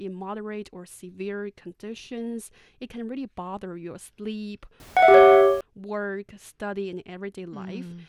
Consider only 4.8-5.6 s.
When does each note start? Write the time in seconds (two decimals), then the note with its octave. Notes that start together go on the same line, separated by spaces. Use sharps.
4.97 F#5
5.02 E5
5.08 G4
5.14 C#5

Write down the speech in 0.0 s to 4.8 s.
in moderate or severe conditions, it can really bother your sleep,